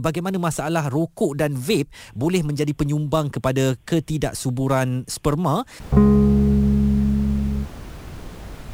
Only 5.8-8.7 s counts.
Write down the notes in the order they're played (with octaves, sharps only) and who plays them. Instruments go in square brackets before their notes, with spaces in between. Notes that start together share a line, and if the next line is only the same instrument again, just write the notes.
[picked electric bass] C#2 G#3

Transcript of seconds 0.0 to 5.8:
bagaimana masalah rokok dan vape boleh menjadi penyumbang kepada ketidaksuburan sperma.